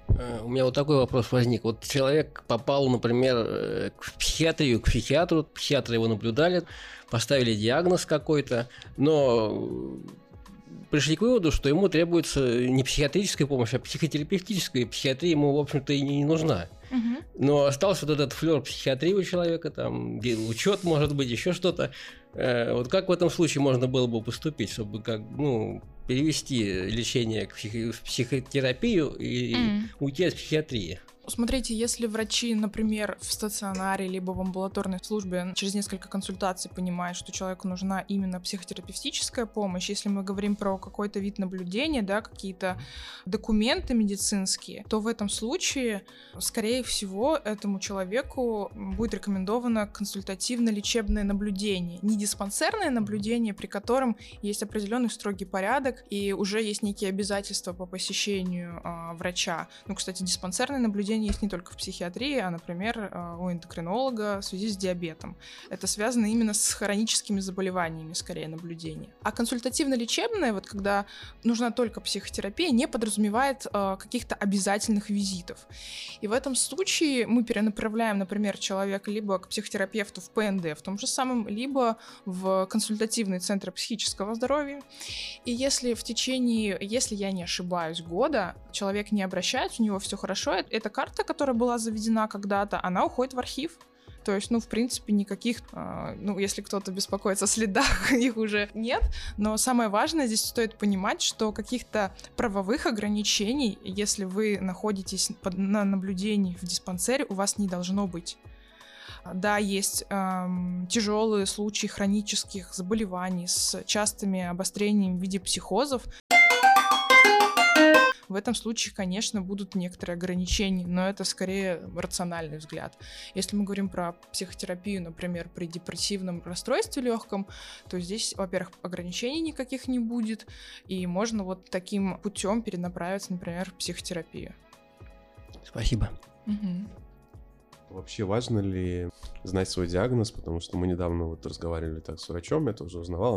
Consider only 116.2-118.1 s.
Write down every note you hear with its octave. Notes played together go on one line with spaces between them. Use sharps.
F5
B4
G5
D6
C#6
C5
G#4
D6
F5
D#4
C5